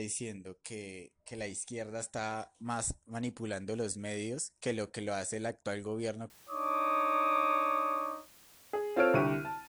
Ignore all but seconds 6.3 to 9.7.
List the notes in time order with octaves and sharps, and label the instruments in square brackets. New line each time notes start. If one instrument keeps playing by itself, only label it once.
[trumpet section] D4 D#4 C#5 D6 D#6
[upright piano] G#4
C4 F4 A4 C#5 F6 D7
C2 D3 G4 C#6 D#7
A5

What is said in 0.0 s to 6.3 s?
diciendo que, que la izquierda está más manipulando los medios que lo que lo hace el actual gobierno,